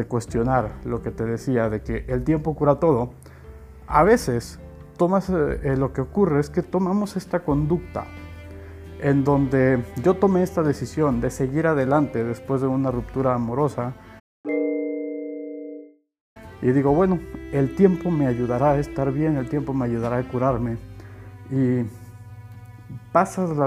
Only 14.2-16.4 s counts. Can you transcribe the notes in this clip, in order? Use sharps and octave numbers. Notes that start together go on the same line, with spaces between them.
D4 G#4 A#4 B4 D#5 C7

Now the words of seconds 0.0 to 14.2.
cuestionar lo que te decía de que el tiempo cura todo, a veces tomas eh, lo que ocurre es que tomamos esta conducta en donde yo tomé esta decisión de seguir adelante después de una ruptura amorosa